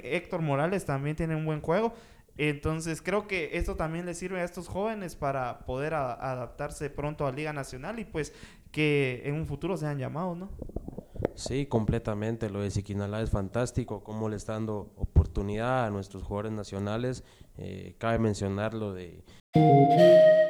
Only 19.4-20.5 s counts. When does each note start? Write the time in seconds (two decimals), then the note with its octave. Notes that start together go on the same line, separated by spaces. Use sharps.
19.54 D#3 F5
19.69 C#3
19.84 D#3
19.90 F5
19.97 F3 D#5